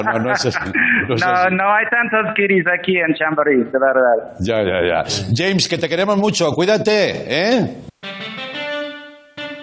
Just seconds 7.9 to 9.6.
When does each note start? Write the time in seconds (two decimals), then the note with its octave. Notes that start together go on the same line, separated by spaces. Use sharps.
8.03 G3
8.20 A3
8.37 C4
8.54 D4
9.38 D4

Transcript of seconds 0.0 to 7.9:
no, no es así. No es No, así. no hay tantos guiris aquí en Chamberí, de verdad. Ya, ya, ya. James, que te queremos mucho, cuídate, ¿eh?